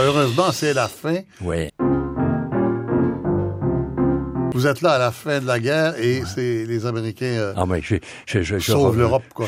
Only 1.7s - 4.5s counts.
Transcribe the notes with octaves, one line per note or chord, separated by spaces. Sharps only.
C#2 C#3 G#3 C4 F4
F2 C3 D#3 A#3
A#2 G3 C#4 F4
F1 F2 C#3 F3 A#3
G1 G2 F3
C#2 C3 F3
C#2 C#3 F3 C4
C3 F3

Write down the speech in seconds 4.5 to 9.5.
Vous êtes là à la fin de la guerre et c'est les Américains. euh, Ah mais je, je, je, je Sauve revois- l'Europe, quoi.